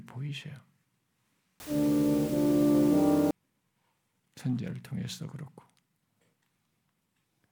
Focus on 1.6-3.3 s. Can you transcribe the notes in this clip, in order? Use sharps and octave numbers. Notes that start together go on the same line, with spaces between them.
D2 C3 D#3 D4
D2 C3 F3 D4
F2 D#3 G3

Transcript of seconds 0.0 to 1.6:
보이셔요.